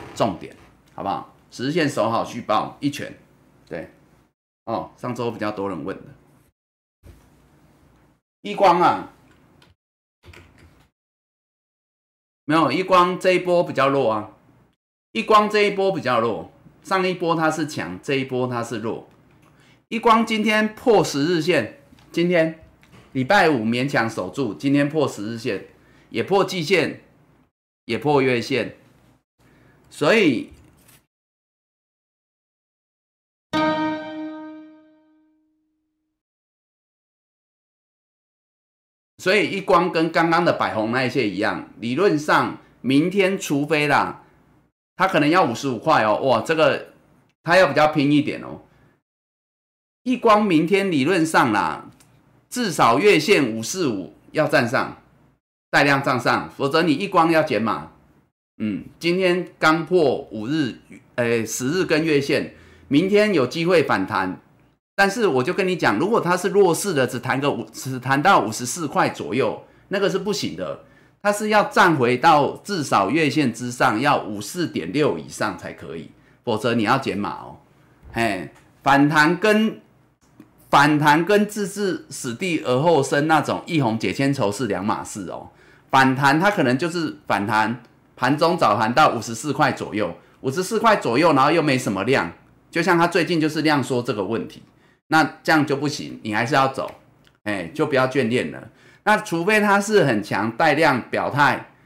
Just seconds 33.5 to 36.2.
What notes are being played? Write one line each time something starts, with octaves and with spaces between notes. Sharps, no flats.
D#4 G5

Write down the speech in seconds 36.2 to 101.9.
所以一光跟刚刚的百红那一些一样，理论上明天除非啦，它可能要五十五块哦，哇，这个它要比较拼一点哦。一光明天理论上啦，至少月线五四五要站上，带量站上，否则你一光要减码。嗯，今天刚破五日，呃，十日跟月线，明天有机会反弹。但是我就跟你讲，如果它是弱势的，只弹个五，只弹到五十四块左右，那个是不行的。它是要站回到至少月线之上，要五四点六以上才可以，否则你要减码哦。嘿，反弹跟反弹跟置之死地而后生那种一红解千愁是两码事哦。反弹它可能就是反弹，盘中早盘到五十四块左右，五十四块左右，然后又没什么量，就像它最近就是量缩这个问题。那这样就不行，你还是要走，哎，就不要眷恋了。那除非它是很强带量表态，